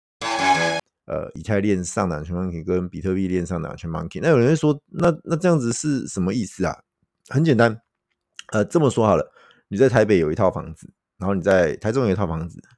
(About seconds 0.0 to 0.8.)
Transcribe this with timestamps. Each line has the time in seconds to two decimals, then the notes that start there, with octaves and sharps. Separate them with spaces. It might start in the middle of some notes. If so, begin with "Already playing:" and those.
0.21 A2 G#5
0.39 F#2
0.55 E2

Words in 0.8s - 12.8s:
呃以太链上的 Unchained Monkey 跟比特币链上的 Unchained Monkey。那有人会说，那那这样子是什么意思啊？很简单，呃，这么说好了，你在台北有一套房子，然后你在台中有一套房子，